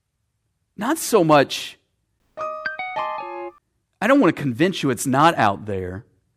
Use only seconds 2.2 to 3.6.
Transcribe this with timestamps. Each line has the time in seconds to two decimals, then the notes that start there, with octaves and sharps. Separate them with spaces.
2.37 D#5 D6 D#6
2.66 G6
2.79 F#5
2.96 D#5 G#5 A5 C6 D6
3.18 F4 C#5 G#5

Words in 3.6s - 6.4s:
I don't want to convince you it's not out there,